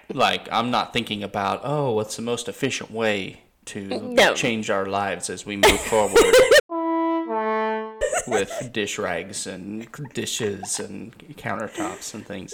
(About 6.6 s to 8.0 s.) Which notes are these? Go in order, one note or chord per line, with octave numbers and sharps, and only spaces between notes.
E4
A3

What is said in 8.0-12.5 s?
with dish rags and dishes and countertops and things.